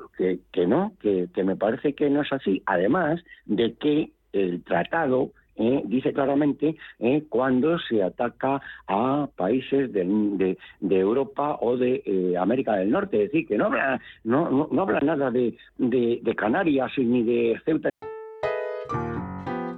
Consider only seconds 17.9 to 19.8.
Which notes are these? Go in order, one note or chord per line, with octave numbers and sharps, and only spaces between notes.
A4
G#4 A4 B4 D#5 E5
D#2 A#2 A#3 D6
F#1
F3 B3 G4